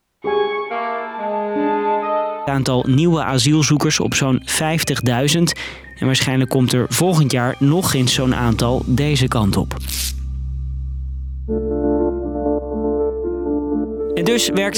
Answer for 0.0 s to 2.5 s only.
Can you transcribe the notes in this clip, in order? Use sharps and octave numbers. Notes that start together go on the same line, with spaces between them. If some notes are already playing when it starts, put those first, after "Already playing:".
G4 G#4 G#5 C#6
A#3 E4 A5
G#3
D4 A5
A4 D#5